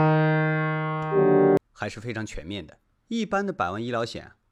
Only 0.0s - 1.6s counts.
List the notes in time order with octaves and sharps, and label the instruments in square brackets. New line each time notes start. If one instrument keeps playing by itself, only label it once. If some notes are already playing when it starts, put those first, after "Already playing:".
Already playing: [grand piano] D#3
[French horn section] D3 F#3 A#3 D4 G4